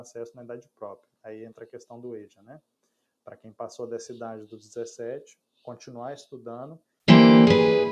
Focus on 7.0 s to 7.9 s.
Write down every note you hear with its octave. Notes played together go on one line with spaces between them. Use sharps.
D3 E3 A#3 G4 C5
G#4 B4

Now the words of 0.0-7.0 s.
acesso na idade própria. Aí entra a questão do EJA, né? para quem passou dessa idade dos 17, continuar estudando